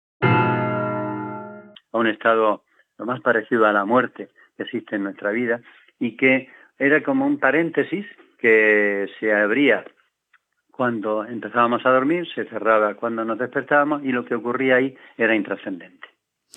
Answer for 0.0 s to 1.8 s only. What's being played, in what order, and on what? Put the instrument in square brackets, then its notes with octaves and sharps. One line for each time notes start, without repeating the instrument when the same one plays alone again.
[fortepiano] G#2 B2 F3 [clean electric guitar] G#3 F4 C5 [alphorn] D#4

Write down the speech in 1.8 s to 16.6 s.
a un estado lo más parecido a la muerte que existe en nuestra vida y que era como un paréntesis que se abría cuando empezábamos a dormir, se cerraba cuando nos despertábamos y lo que ocurría ahí era intrascendente.